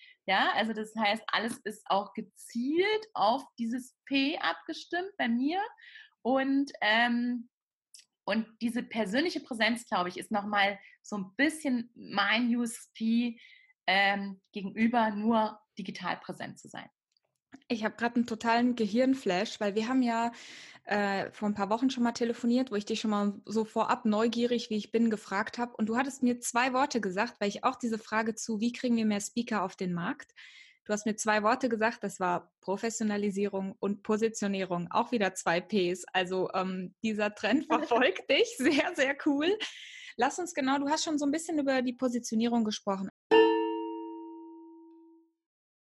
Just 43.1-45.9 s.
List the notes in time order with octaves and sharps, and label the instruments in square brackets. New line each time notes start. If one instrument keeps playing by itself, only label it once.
[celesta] E4 A#5 F7 [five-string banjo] A4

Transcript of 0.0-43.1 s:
Ja, also das heißt, alles ist auch gezielt auf dieses P abgestimmt bei mir. Und, ähm, und diese persönliche Präsenz, glaube ich, ist nochmal so ein bisschen mein USP ähm, gegenüber nur digital präsent zu sein. Ich habe gerade einen totalen Gehirnflash, weil wir haben ja äh, vor ein paar Wochen schon mal telefoniert, wo ich dich schon mal so vorab neugierig, wie ich bin, gefragt habe. Und du hattest mir zwei Worte gesagt, weil ich auch diese Frage zu, wie kriegen wir mehr Speaker auf den Markt? Du hast mir zwei Worte gesagt, das war Professionalisierung und Positionierung, auch wieder zwei Ps. Also ähm, dieser Trend verfolgt dich, sehr, sehr cool. Lass uns genau, du hast schon so ein bisschen über die Positionierung gesprochen.